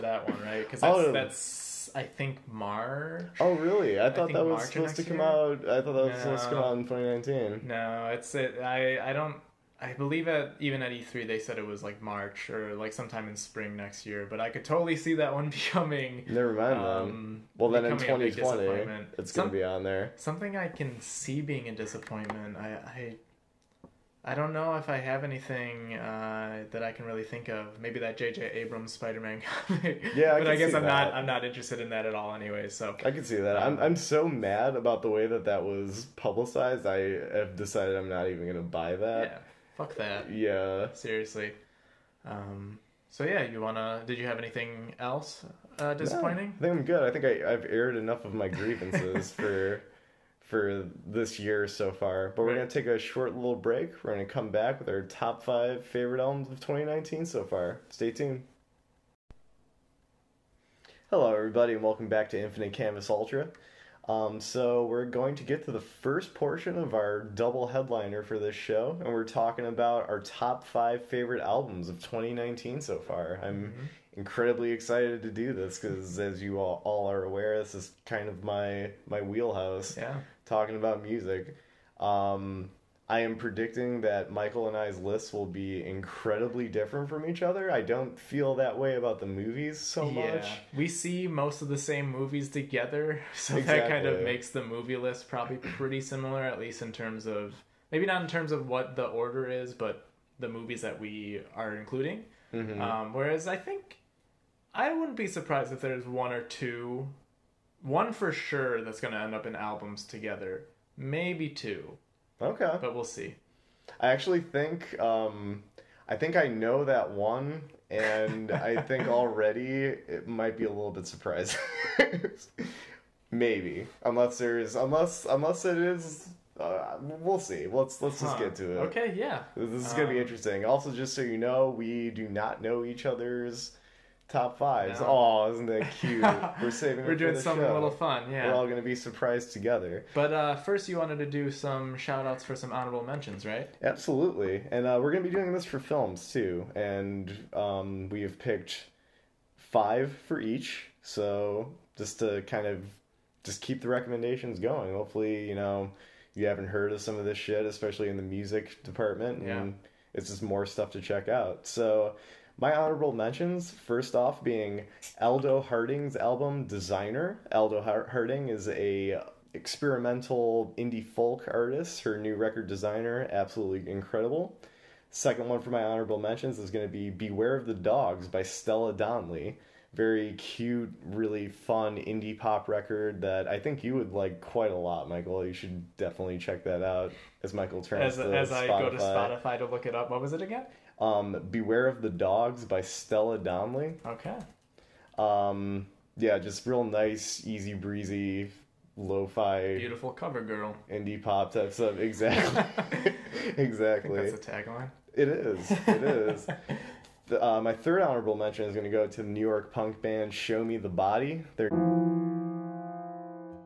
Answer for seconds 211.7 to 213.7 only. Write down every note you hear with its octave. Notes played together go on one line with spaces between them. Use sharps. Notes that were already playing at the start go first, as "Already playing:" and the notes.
E3 F3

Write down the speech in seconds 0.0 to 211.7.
that one, right? Because that's, Oh. that's, I think, March. Oh, really? I thought think that was March supposed to come year? out. I thought that was supposed to come out in 2019. No, it's it. I I don't. I believe at even at E3 they said it was like March or like sometime in spring next year. But I could totally see that one becoming. Never mind Um. Well, then in becoming a big 2020, it's Some- going to be on there. Something I can see being a disappointment. I I, I don't know if I have anything uh, that I can really think of. Maybe that J.J. Abrams Spider-Man comic. Yeah, I but can I guess I'm not. I'm not interested in that at all. Anyway, so I can see that. I'm, Um, I'm so mad about the way that that was publicized. I have decided I'm not even going to buy that. yeah, fuck that. Yeah. Seriously. Um, so yeah, you wanna? Did you have anything else uh, disappointing? No, I think I'm good. I think I, I've aired enough of my grievances for for this year so far. But we're gonna take a short little break. We're gonna come back with our top five favorite albums of 2019 so far. Stay tuned. Hello, everybody, and welcome back to Infinite Canvas Ultra. Um, so we're going to get to the first portion of our double headliner for this show, and we're talking about our top five favorite albums of 2019 so far. I'm incredibly excited to do this because, as you all, all are aware, this is kind of my my wheelhouse. Yeah. Talking about music. Um, I am predicting that Michael and I's lists will be incredibly different from each other. I don't feel that way about the movies so much. Yeah, we see most of the same movies together, so that kind of makes the movie list probably pretty similar, at least in terms of maybe not in terms of what the order is, but the movies that we are including. Mhm. Um, whereas I think I wouldn't be surprised if there's one or two, one for sure that's going to end up in albums together, maybe two, Okay. but we'll see. I actually think um, I think I know that one, and I think already it might be a little bit surprising. Maybe, unless there's unless unless it is. Uh, we'll see. Let's let's just Huh. get to it. Okay, yeah. This is gonna be Um, interesting. Also, just so you know, we do not know each other's top fives. No. Oh, isn't that cute? We're saving. We're doing something a little fun, Yeah, We're all gonna be surprised together. But uh, first, you wanted to do some shout outs for some honorable mentions, right? Absolutely, and uh, we're gonna be doing this for films too, and um, we have picked five for each. So just to kind of just keep the recommendations going. Hopefully, you know you haven't heard of some of this shit, especially in the music department, and it's just more stuff to check out. So. My honorable mentions, first off, being Aldous Harding's album Designer. Aldous Harding is a experimental indie folk artist. Her new record Designer, absolutely incredible. Second one for my honorable mentions is going to be Beware of the Dogs by Stella Donnelly. Very cute, really fun indie pop record that I think you would like quite a lot, Michael. You should definitely check that out as Michael turns As, as I go to Spotify. Spotify to look it up. What was it again? Um, Beware of the Dogs by Stella Donnelly. Okay. Um, yeah, just real nice, easy breezy, lo-fi Beautiful cover girl. indie pop type stuff. Exactly. exactly. That's a tagline. It is. It is. The, uh, my third honorable mention is going to go to the New York punk band Show Me the Body. Their